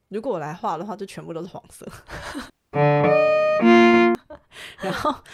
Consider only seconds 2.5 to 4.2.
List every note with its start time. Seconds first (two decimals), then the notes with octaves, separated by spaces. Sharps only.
2.75 D3
3.07 D#5
3.60 A#3 F4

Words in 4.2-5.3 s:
然后